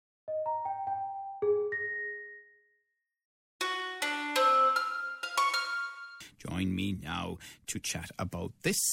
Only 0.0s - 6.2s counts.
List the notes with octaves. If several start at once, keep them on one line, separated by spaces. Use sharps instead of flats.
D#5
A#5
G5
G5
G#4
A#6
F#4
D4
C4
F6
F5
C#6
F6